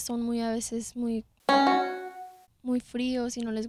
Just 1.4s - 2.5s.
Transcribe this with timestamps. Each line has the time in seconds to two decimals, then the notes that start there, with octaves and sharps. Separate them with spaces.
1.49 C#4
1.67 F#4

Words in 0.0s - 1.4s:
son muy a veces muy